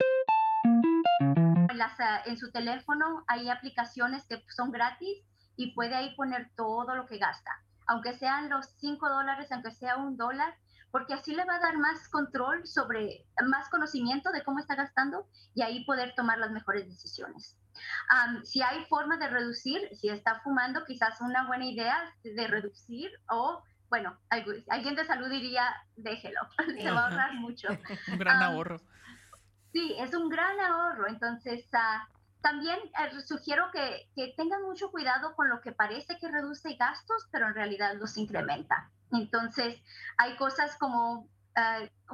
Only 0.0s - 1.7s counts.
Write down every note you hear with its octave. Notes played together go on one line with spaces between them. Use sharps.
C5
A5
A#3
E4
F5
C#3
E3
F3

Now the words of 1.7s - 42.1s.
en, las, ah, en su teléfono hay aplicaciones que son gratis y puede ahí poner todo lo que gasta. Aunque sean los 5 dólares, aunque sea un dólar, porque así le va a dar más control sobre, más conocimiento de cómo está gastando y ahí poder tomar las mejores decisiones. si hay forma de reducir, si está fumando, quizás una buena idea de reducir o, bueno, alguien de salud diría, déjelo, se va a ahorrar mucho. un gran ahorro. Sí, es un gran ahorro. Entonces, uh, también eh, sugiero que, que tengan mucho cuidado con lo que parece que reduce gastos, pero en realidad los incrementa. Entonces, hay cosas como, uh,